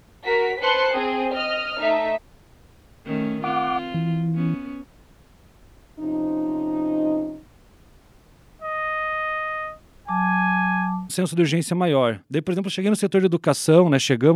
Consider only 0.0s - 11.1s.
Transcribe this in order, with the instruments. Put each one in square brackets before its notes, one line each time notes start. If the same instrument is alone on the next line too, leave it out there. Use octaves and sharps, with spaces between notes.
[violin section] F#4 A#4 B6
B4 C5 A5 C6 F#6 C#7
C4 G#4
D#5 F6
A3 D#4 E5
[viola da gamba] D#3 A3 C#4
[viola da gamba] C4 F4 [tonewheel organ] F#5 D6
[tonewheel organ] E3
[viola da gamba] B3 C#4
[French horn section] C3 F3 C#4 D#4
[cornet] D#5
[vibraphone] F#3 A5 D6 [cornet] G#5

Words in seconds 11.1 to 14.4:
senso de urgência maior. Daí, por exemplo, cheguei no setor de educação, né, chegamos